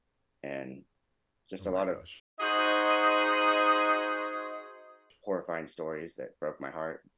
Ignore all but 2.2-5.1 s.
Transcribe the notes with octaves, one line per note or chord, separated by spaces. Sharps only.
D#4 F#4 G#4 C5 D#5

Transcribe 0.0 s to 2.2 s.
And just oh a lot gosh.